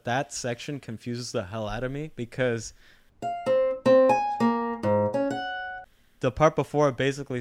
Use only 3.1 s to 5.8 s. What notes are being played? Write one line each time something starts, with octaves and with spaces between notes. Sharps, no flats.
F5
C4
C4
G#5
A#3
G#2
C#4
F#5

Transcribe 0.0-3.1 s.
that section confuses the hell out of me because